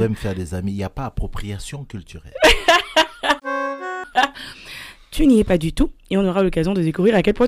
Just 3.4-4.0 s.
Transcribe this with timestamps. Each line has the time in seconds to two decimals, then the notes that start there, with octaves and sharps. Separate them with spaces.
3.44 C#4 C5
3.80 F#4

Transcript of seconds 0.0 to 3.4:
vais me faire des amis. Il n'y a pas appropriation culturelle.